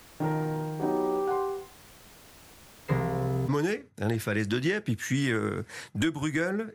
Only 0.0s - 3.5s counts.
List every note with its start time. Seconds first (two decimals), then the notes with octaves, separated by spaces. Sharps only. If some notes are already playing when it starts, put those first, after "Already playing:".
0.20 B2 D#3 F3 A#4
0.80 F#3 B3 D#4 G4 B4
1.27 F#5 C6
2.88 C2 F3 G#3 A#6 C7 E7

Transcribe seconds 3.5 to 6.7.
Monet, hein, les falaises de Dieppe, et puis euh, deux Bruegel